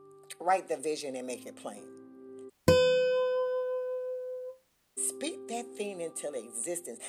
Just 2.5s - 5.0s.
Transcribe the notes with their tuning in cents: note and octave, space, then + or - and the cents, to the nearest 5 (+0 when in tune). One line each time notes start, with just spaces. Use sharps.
B4 +45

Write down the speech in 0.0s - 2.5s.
write the vision and make it plain.